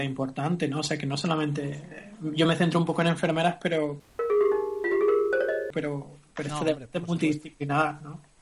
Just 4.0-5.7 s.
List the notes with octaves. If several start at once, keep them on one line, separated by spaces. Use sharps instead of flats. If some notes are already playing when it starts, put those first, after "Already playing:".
A#4
G#4
G4
D#4
F4
G4
G#4
A#4
C5
C#5
D#5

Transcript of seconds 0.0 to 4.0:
e importante, ¿no? O sea, que no solamente... Yo me centro un poco en enfermeras, pero,